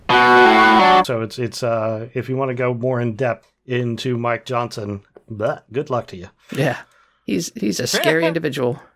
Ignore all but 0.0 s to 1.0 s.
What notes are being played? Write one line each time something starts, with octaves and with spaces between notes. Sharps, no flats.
B2 F#4
A2
F#3 D4